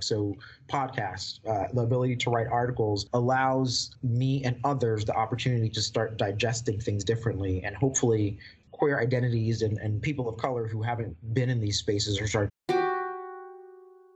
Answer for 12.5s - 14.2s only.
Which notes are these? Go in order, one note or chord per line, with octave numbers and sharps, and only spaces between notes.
F#4 G4 D6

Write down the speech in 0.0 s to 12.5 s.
So podcasts, uh, the ability to write articles allows me and others the opportunity to start digesting things differently, and hopefully queer identities and, and people of color who haven't been in these spaces are starting